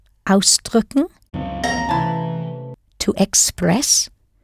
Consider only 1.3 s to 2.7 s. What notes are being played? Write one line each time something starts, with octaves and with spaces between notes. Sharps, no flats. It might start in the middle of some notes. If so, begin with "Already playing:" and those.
C#2 F#2 D#3 C4
A1 F2 B3 A#5
C3 E3 A3 E4 B4 A5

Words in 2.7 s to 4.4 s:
to express,